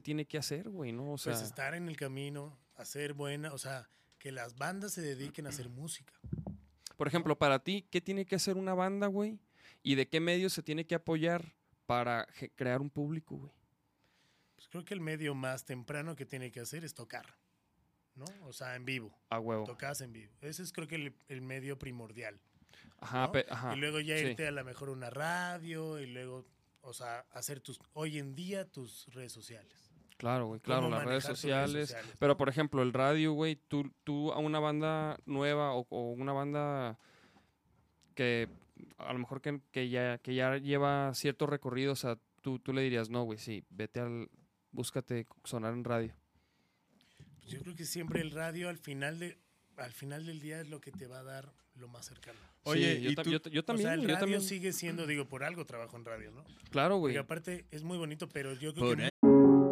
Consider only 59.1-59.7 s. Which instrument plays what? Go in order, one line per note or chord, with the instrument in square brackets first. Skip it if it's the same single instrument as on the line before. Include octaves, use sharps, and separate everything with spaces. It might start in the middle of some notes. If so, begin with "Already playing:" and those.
[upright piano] C#3 G#4
F#3 G4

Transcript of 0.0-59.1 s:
tiene que hacer, güey, no? O sea, Pues estar en el camino, hacer buena, o sea, que las bandas se dediquen a hacer música. Por ejemplo, para ti, ¿qué tiene que hacer una banda, güey? ¿Y de qué medios se tiene que apoyar para crear un público, güey? Pues creo que el medio más temprano que tiene que hacer es tocar, ¿no? O sea, en vivo. A huevo. Tocas en vivo. Ese es creo que el, el medio primordial. Ajá, ¿no? pe- ajá. Y luego ya sí. irte a la mejor una radio y luego, o sea, hacer tus, hoy en día tus redes sociales. Claro, güey, claro, las redes sociales. Pero, por ejemplo, el radio, güey, tú, tú a una banda nueva o, o una banda que a lo mejor que, que ya, que ya lleva cierto recorrido, o sea, tú, tú le dirías, no, güey, sí, vete al... Búscate sonar en radio. Pues yo creo que siempre el radio al final de al final del día es lo que te va a dar lo más cercano. Oye, Sí, yo, ¿y ta- tú- yo, yo también, o sea, el yo radio también. sigue siendo, digo, por algo trabajo en radio, ¿no? Claro, güey. Y aparte es muy bonito, pero yo creo que